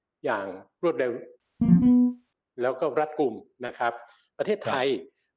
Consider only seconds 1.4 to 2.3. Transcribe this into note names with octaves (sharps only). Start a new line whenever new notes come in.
A#3
F3
C4
B3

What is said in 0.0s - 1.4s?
อย่างรวดเร็ว